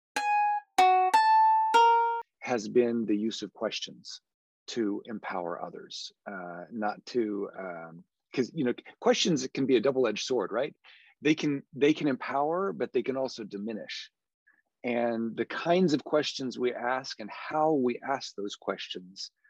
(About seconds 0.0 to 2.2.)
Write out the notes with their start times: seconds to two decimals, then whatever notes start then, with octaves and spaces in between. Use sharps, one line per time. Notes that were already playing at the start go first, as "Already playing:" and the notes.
0.16 G#5
0.78 F#4
1.14 A5
1.74 A#4